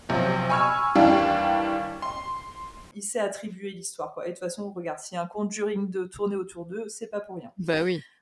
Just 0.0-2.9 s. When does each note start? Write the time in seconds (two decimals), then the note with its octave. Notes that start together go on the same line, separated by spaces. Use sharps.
0.09 B1 C3 F3
0.49 G#5 B5 C#6 E6 F6 G#6
0.95 D#2 E3 G3 D4 F5
2.02 C6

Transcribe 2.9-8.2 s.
Il s'est attribué l'histoire, quoi. Et de toute façon, regarde, s'il y a un conjuring de tourner autour d'eux, c'est pas pour rien. Bah oui.